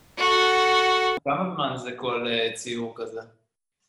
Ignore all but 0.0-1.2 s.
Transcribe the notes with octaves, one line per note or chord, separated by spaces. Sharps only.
F#4 A4